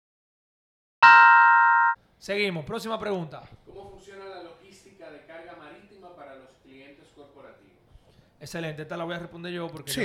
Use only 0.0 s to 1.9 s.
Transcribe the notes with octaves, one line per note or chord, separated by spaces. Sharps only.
A#5 C6 E6 F6 G6 A#6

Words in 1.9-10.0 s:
Seguimos. Próxima pregunta. ¿Cómo funciona la logística de carga marítima para los clientes corporativos? Excelente, esta la voy a responder yo porque Sí.